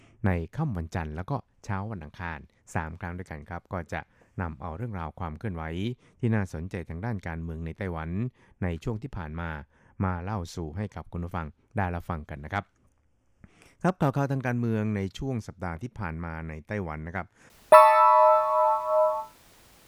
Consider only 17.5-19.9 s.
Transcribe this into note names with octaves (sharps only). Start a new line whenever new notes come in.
D#5 A5 B5 C#6 E6